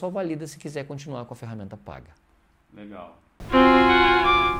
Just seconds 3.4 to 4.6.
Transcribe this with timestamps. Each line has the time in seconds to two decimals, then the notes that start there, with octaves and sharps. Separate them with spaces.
3.52 C4 F4 F#4 G#5
3.88 F#5
4.25 D6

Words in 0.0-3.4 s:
só valida se quiser continuar com a ferramenta paga. Legal.